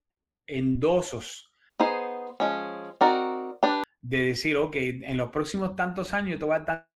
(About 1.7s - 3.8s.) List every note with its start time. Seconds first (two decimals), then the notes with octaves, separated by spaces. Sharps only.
1.80 B3 D#4 G#4 C5
2.40 F3 G#3 C#4
3.01 C4 D#4 F#4 A#4 D5
3.63 D4 G4 B4